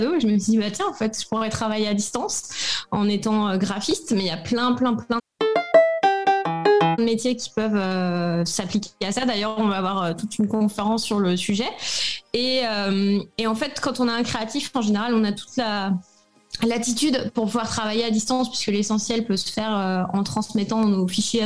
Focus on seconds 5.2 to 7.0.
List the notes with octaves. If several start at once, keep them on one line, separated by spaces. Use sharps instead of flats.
A4
F5
E5
G4
G4
E3
G#4
E3